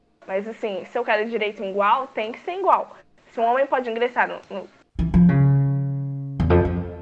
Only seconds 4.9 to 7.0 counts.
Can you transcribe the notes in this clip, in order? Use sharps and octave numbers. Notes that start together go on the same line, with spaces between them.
E3
F3
C#3
E2
F2
F2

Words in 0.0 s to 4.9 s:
Mas assim, se eu quero direito igual, tem que ser igual. Se um homem pode ingressar no, no,